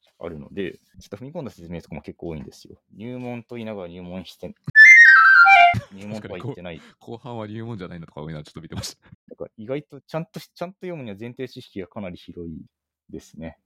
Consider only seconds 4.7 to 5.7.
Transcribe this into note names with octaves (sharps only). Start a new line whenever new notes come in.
A6
C7
A#6
G6
E6
G6
F6
G5
F5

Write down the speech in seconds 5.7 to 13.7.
入門とは言ってない。後半は入門じゃないなとか思いながらちょっと見てました。だから意外とちゃんとし、ちゃんと読むには前提知識がかなり広いですね。